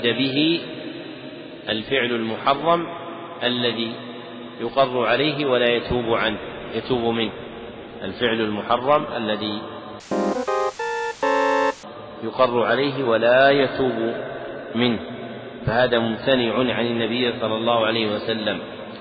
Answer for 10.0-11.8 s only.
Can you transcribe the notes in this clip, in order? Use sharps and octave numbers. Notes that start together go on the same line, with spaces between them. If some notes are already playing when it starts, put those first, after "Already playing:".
G3 G#3 C4 D#4 F4
B3 C4
G4 G#4 C5 D#5
A#4 A5
C#4 A4 C5 C#5 A5 A#5